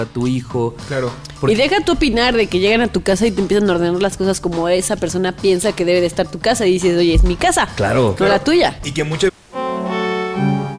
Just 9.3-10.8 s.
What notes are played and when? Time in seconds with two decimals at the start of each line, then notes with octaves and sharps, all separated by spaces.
9.54 F#3 A3 C4
9.87 F#4 A4
10.35 C#3 G3 G5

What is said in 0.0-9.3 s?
a tu hijo. Claro. Porque- Y deja tu opinar de que llegan a tu casa y te empiezan a ordenar las cosas como esa persona piensa que debe de estar tu casa y dices, oye, es mi casa. Claro. No la tuya. Y que muchas